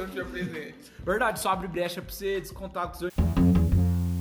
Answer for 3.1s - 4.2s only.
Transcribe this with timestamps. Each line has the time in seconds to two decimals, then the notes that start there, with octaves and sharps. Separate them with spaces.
3.18 E2
3.37 F2
3.55 E2
3.72 F2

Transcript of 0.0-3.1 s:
eu não tiver presente. Verdade, só abre brecha pra você descontar com o seu